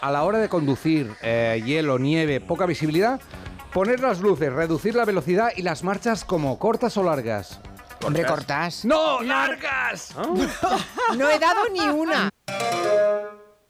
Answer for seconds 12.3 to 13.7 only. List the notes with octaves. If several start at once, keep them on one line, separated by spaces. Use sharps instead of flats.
G3
A#3
F3
G#3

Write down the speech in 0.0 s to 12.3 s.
a la hora de conducir, eh, hielo, nieve, poca visibilidad, poner las luces, reducir la velocidad y las marchas como cortas o largas. Hombre, cortas. ¡No! ¡Largas! No he dado ni una.